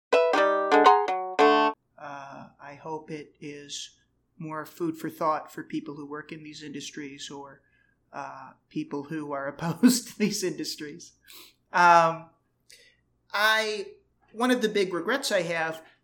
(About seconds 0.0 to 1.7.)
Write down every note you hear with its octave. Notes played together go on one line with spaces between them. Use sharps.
B4 E5
G3 G#3 D#4 G4
D3 G#3
G#4 F#5 A#5 C6
F#3
D3 A3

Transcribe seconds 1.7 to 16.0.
uh, I hope it is more food for thought for people who work in these industries or uh, people who are opposed to these industries. Um, I one of the big regrets I have